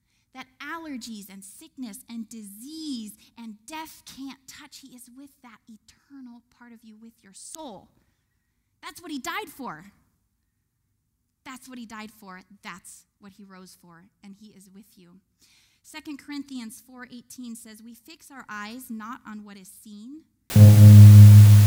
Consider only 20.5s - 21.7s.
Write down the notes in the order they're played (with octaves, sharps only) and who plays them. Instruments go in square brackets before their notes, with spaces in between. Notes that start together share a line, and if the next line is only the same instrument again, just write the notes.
[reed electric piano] G#2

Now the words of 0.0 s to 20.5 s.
that allergies and sickness and disease and death can't touch. He is with that eternal part of you, with your soul. That's what he died for. That's what he died for. That's what he rose for, and he is with you. 2 Corinthians 4:18 says, "We fix our eyes not on what is seen,